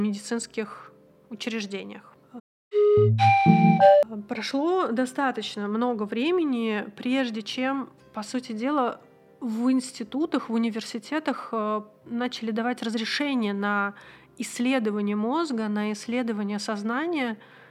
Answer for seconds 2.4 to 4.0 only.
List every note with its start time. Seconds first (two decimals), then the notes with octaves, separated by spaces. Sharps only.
2.72 G#4
2.97 A2
3.19 G5
3.46 E3 F#3 A3
3.80 D5 G5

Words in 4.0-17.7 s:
Прошло достаточно много времени, прежде чем, по сути дела, в институтах, в университетах э, начали давать разрешение на исследование мозга, на исследование сознания